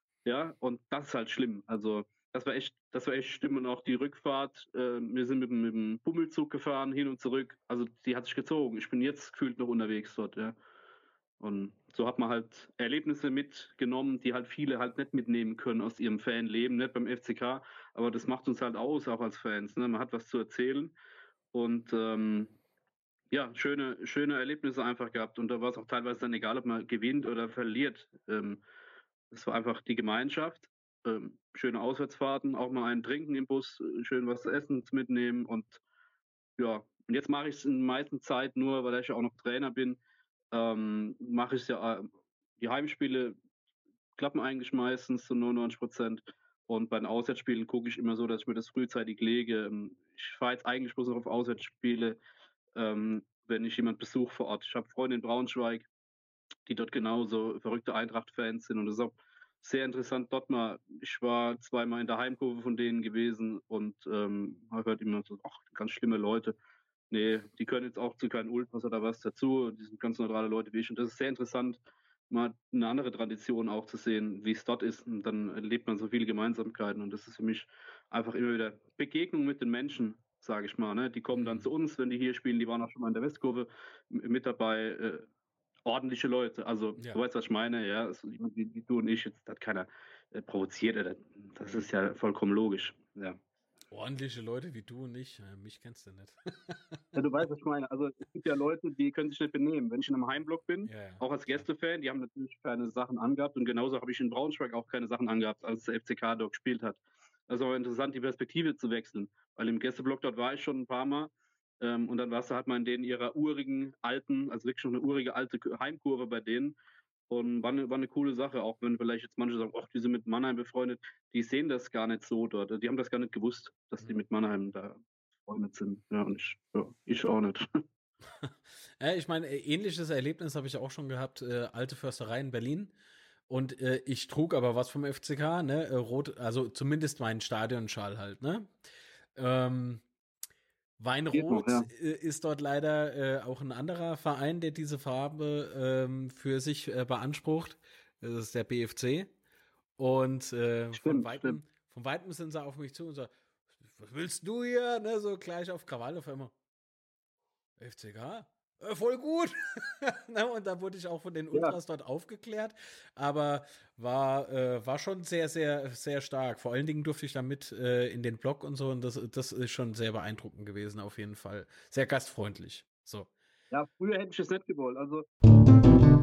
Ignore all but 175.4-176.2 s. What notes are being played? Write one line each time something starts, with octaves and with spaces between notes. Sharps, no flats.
D2 A2
A2 C3 C4
G#1 B2 E3 C4
D#1 B2 D3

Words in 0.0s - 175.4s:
Ja, und das ist halt schlimm. Also, das war echt, das war echt schlimm. Und auch die Rückfahrt, äh, wir sind mit, mit dem Bummelzug gefahren, hin und zurück. Also, die hat sich gezogen. Ich bin jetzt gefühlt noch unterwegs dort, ja. Und so hat man halt Erlebnisse mitgenommen, die halt viele halt nicht mitnehmen können aus ihrem Fanleben, nicht beim FCK, aber das macht uns halt aus, auch als Fans. Ne? Man hat was zu erzählen und ähm, ja, schöne, schöne Erlebnisse einfach gehabt und da war es auch teilweise dann egal, ob man gewinnt oder verliert. Ähm, es war einfach die Gemeinschaft ähm, schöne Auswärtsfahrten, auch mal einen trinken im Bus, schön was zu essen mitnehmen und ja, und jetzt mache ich es in der meisten Zeit nur, weil ich ja auch noch Trainer bin, ähm, mache ich ja, äh, die Heimspiele klappen eigentlich meistens zu 99 Prozent. Und bei den Auswärtsspielen gucke ich immer so, dass ich mir das frühzeitig lege. Ähm, ich fahre jetzt eigentlich bloß noch auf Auswärtsspiele, ähm, wenn ich jemand besuche vor Ort. Ich habe Freunde in Braunschweig, die dort genauso verrückte Eintracht-Fans sind. Und das ist auch sehr interessant dort mal. Ich war zweimal in der Heimkurve von denen gewesen und ähm, habe halt immer so, ach, ganz schlimme Leute. Nee, die können jetzt auch zu keinen Ultras oder was dazu. Die sind ganz neutrale Leute wie ich. Und das ist sehr interessant, mal eine andere Tradition auch zu sehen, wie es dort ist. Und dann erlebt man so viele Gemeinsamkeiten. Und das ist für mich einfach immer wieder Begegnung mit den Menschen, sage ich mal. Ne? Die kommen dann mhm. zu uns, wenn die hier spielen. Die waren auch schon mal in der Westkurve mit dabei. Äh, ordentliche Leute. Also, ja. du weißt, was ich meine. Ja, also, wie, wie, du und ich, jetzt hat keiner äh, provoziert. Das ist ja vollkommen logisch. Ja. Ordentliche Leute wie du und ich, äh, mich kennst du nicht. ja, du weißt, was ich meine. Also es gibt ja Leute, die können sich nicht benehmen. Wenn ich in einem Heimblock bin, ja, ja. auch als Gästefan, die haben natürlich keine Sachen angehabt und genauso habe ich in Braunschweig auch keine Sachen angehabt, als der FCK dort gespielt hat. Also auch interessant, die Perspektive zu wechseln, weil im Gästeblock dort war ich schon ein paar Mal ähm, und dann warst du halt mal in denen ihrer urigen, alten, also wirklich schon eine urige alte Heimkurve bei denen und war eine, war eine coole Sache, auch wenn vielleicht jetzt manche sagen, ach, die sind mit Mannheim befreundet, die sehen das gar nicht so dort. Die haben das gar nicht gewusst, dass die mhm. mit Mannheim da befreundet sind. Ja, und ich, ja, ich auch nicht. ja, ich meine, ähnliches Erlebnis habe ich auch schon gehabt, äh, alte Försterei in Berlin. Und äh, ich trug aber was vom FCK, ne? Äh, rot, also zumindest meinen Stadionschal halt, ne? Ähm, Weinrot ja. Äh, ist dort leider äh, auch ein anderer Verein, der diese Farbe ähm, für sich äh, beansprucht. Das ist der BFC. Und äh, stimmt, von, Weitem, von Weitem sind sie auf mich zu und sagen, was willst du hier? Ne, so gleich auf Krawall auf einmal. FCK? Äh, voll gut. Ne, und da wurde ich auch von den Ultras ja. dort aufgeklärt. Aber war, äh, war schon sehr, sehr, sehr stark. Vor allen Dingen durfte ich da mit äh, in den Blog und so. Und das, das ist schon sehr beeindruckend gewesen, auf jeden Fall. Sehr gastfreundlich. So. Ja, früher hätte ich es nicht gewollt. Also